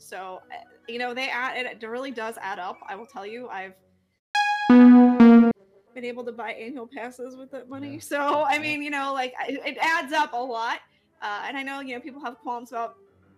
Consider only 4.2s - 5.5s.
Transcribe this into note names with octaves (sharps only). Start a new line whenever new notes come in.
G#5
B3
A#3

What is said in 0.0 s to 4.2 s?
So, uh, you know, they add it really does add up. I will tell you, I've